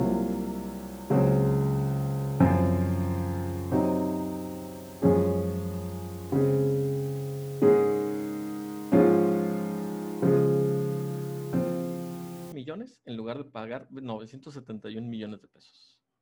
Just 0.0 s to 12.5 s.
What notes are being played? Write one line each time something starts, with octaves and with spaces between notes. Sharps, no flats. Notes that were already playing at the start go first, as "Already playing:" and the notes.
Already playing: C2 C3 F#3 A#3 F4
C#2 C#3 F#3 C4
F#2 F3 C4 F4
C3 F#3 C4 D#4
F#2 F3 G#3 C#4 G#4
C#3 G#3 C4
G#2 D#3 G#3 C#4 G#4
G#2 F3 G#3 C#4 F4
C#3 F3 G#3
F3 C4 F4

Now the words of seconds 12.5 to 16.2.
millones en lugar de pagar 971 millones de pesos.